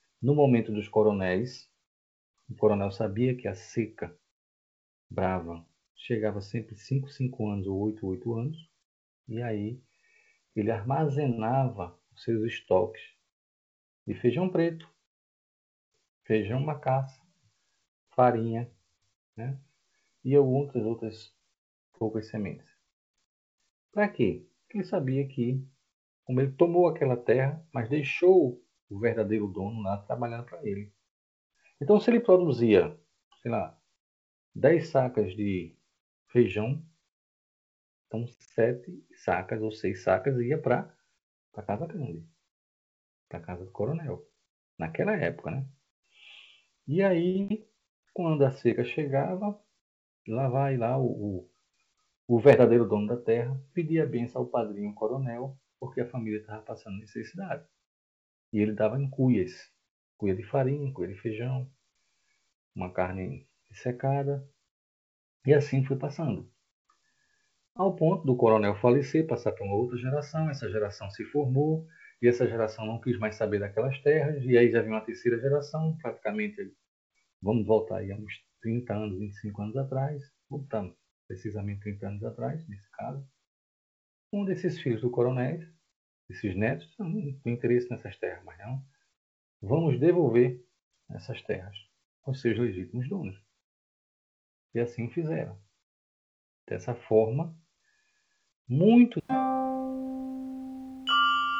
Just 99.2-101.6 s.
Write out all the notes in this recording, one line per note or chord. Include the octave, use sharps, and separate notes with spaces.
C4 D5
D6 F6 F#7